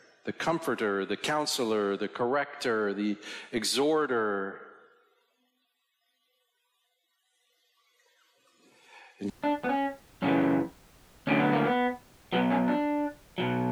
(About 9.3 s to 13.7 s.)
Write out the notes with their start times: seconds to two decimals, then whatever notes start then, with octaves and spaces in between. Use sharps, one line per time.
9.44 D4
9.64 B3
9.69 C#4
10.22 F#2 C#3 E3 C#4
11.27 D2 D3 F#3 C#4
11.40 B3
11.53 A#3
11.66 B3
12.32 B1 B2 F#3 B3
12.51 C#4
12.68 D4
13.38 B1 B2 F#3